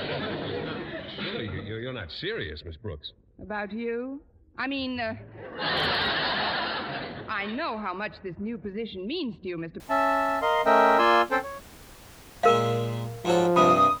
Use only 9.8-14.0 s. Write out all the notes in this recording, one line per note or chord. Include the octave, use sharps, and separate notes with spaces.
C#4 E5 A5
A#4 D#5 F5 C6
A3 C#4 A#4 D#5 E5 G5
A#3 F4 D5 G#5 C6 E6
C4 C#4 A4 C5 G5 A5
C#5
A#2 G#3 A#4 F5
G#2 F3 F#3 A4
C2 G2 C3 B5 D#6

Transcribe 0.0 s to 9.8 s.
You're not serious, Miss Brooks. About you? I mean, uh, I know how much this new position means to you, Mr.